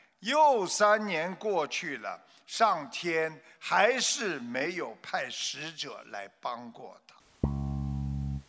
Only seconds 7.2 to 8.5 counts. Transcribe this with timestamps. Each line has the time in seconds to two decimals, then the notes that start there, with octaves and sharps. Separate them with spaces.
7.43 C#2